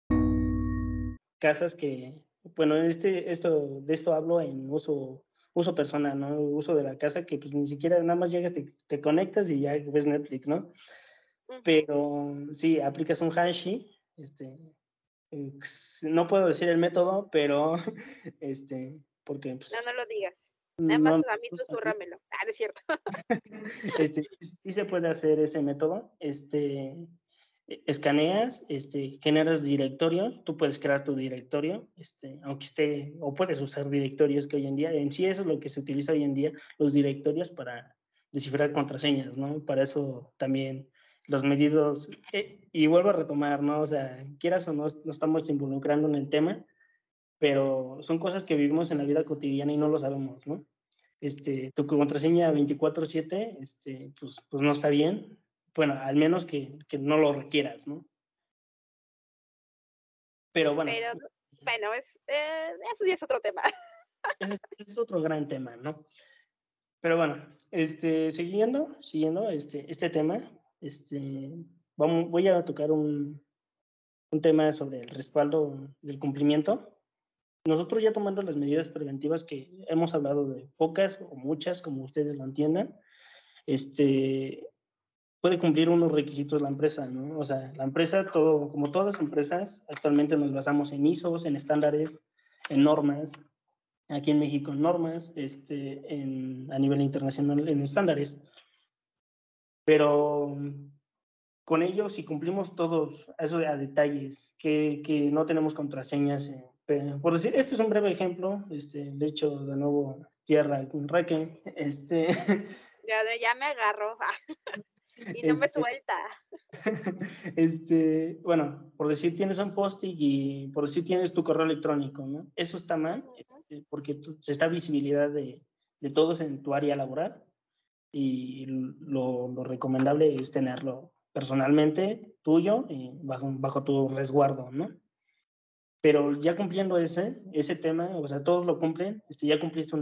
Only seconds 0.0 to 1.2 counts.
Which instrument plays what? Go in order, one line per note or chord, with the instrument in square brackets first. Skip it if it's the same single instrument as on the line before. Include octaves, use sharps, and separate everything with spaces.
[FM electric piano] A1 F#2 B3 D#4 C#6 A#6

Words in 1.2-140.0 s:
casas que, bueno, este, esto, de esto hablo en uso, uso personal, ¿no? Uso de la casa que pues ni siquiera nada más llegas, te, te conectas y ya ves Netflix, ¿no? Pero sí, aplicas un hashi, este, no puedo decir el método, pero este, porque... Pues, no, no lo digas. Nada más a mí susurrámelo. Ah, es cierto. este, sí se puede hacer ese método. Este, escaneas, este, generas directorios, tú puedes crear tu directorio, este, aunque esté, o puedes usar directorios que hoy en día, en sí eso es lo que se utiliza hoy en día, los directorios para descifrar contraseñas, ¿no? Para eso también los medidos, eh, y vuelvo a retomar, ¿no? O sea, quieras o no, no estamos involucrando en el tema, pero son cosas que vivimos en la vida cotidiana y no lo sabemos, ¿no? Este, tu contraseña 24/7, este, pues, pues no está bien, bueno, al menos que, que no lo requieras, ¿no? Pero bueno. Pero, bueno, es, eh, eso ya es otro tema. es otro gran tema, ¿no? Pero bueno, este, siguiendo, siguiendo este, este tema, este, vamos, voy a tocar un, un tema sobre el respaldo del cumplimiento. Nosotros ya tomando las medidas preventivas que hemos hablado de pocas o muchas, como ustedes lo entiendan, este, puede cumplir unos requisitos la empresa, ¿no? O sea, la empresa, todo, como todas las empresas, actualmente nos basamos en ISOs, en estándares, en normas, aquí en México en normas, este, en, a nivel internacional en estándares. Pero con ello, si cumplimos todos eso a detalles, que, que no tenemos contraseñas, eh, por decir, este es un breve ejemplo, este, le echo de nuevo tierra al reque, este... Ya, ya me agarro. Y no me este, suelta. Este, bueno, por decir tienes un posting y por decir tienes tu correo electrónico, ¿no? Eso está mal, este, porque se está visibilidad de, de, todos en tu área laboral y lo, lo, recomendable es tenerlo personalmente tuyo y bajo, bajo tu resguardo, ¿no? Pero ya cumpliendo ese, ese tema, o sea, todos lo cumplen, este, ya cumpliste un